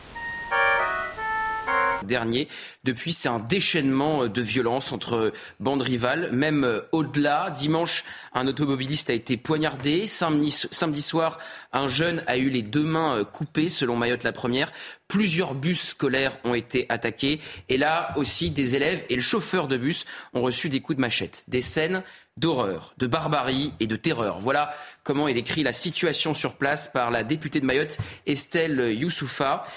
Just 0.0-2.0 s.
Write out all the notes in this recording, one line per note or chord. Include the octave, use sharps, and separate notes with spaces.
A#5
A#4 C#5 D5 G5
F#4 D#5 E5
A4
C4 A#4 C#5 F#5 C6